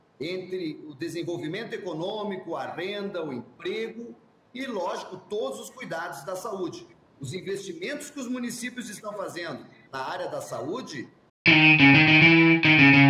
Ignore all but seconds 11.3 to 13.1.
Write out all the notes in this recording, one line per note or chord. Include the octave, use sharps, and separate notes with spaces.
E3
D#3
C#3
D#3
D#3
E3
D#3
C#3
C#3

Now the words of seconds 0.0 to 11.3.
entre o desenvolvimento econômico, a renda, o emprego e, lógico, todos os cuidados da saúde. Os investimentos que os municípios estão fazendo na área da saúde